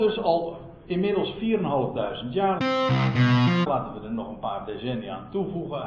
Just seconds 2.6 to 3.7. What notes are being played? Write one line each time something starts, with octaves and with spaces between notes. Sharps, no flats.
C4
C2
B2
F3